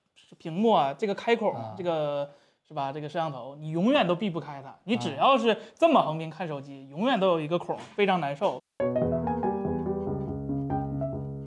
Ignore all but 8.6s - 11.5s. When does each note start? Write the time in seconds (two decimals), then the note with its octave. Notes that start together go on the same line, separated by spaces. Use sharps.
8.80 B2 C#5
8.96 D#5
9.02 E2
9.12 E5
9.23 A#3 G#5
9.43 G3 G#5
9.65 E2
9.86 G3
10.07 C#2
10.27 C#2
10.49 C#3
10.70 C#2 G5
10.91 C#3
11.01 E5
11.12 C#2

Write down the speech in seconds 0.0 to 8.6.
屏幕啊，这个开孔，这个是吧？这个摄像头，你永远都避不开它。你只要是这么横屏看手机，永远都有一个孔，非常难受。